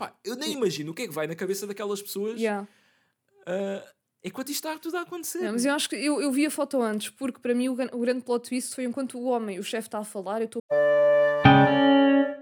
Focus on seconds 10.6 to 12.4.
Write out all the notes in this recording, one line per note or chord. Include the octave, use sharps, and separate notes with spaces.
D3 D5
C#3 G#3 G5
C#4